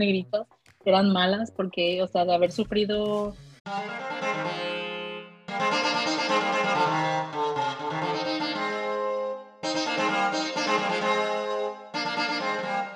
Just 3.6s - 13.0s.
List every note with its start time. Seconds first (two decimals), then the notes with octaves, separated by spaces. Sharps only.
3.66 G3
3.77 G#3
3.89 A#3
3.99 C4
4.10 A#3 D4
4.22 G#3 C4
4.33 D#3 G3
4.44 F3 G#3
5.48 G3 A#3
5.60 G#3 C4
5.71 A#3 D4
5.83 A#3 D4
5.94 A#3 D4
6.06 C4 D#4
6.17 A#3 D4
6.29 G#3 C4
6.41 G3 A#3
6.52 G#3 C4
6.64 G3 A#3
6.75 D3 F3
6.86 C3 D#3
7.33 D3
7.56 C3
7.79 D3
7.90 C3 D#3
8.02 D3 F3
8.13 C4 D#4
8.25 C4 D#4
8.40 A#3 D4
8.55 G#3 C4
9.63 C4 D#4
9.74 C4 D#4
9.86 A#3 D4
9.98 G#3 C4
10.09 G3 A#3
10.32 C4 D#4
10.56 A#3 D4
10.67 G#3 C4
10.78 G3 A#3
10.89 F3 G#3
11.01 G#3 C4
11.94 A#3 D4
12.05 A#3 D4
12.17 A#3 D4
12.28 A#3 D4
12.40 G#3 C4
12.59 G#3
12.63 G3 A#3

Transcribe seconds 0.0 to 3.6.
negritas eran malas porque, o sea, de haber sufrido